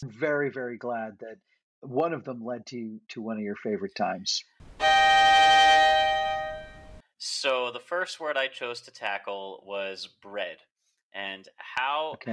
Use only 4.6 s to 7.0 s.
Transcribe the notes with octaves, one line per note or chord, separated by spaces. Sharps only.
D#5 G5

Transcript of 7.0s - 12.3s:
So the first word I chose to tackle was bread. And how Okay.